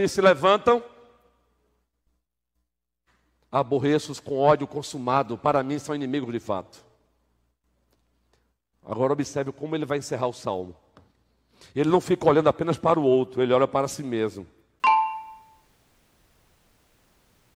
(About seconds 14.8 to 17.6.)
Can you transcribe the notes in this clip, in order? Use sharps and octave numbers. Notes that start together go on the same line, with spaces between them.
A5 C6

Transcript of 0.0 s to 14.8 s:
se levantam. Aborreço-os com ódio consumado, para mim são inimigos de fato. Agora observe como ele vai encerrar o salmo. Ele não fica olhando apenas para o outro, ele olha para si mesmo.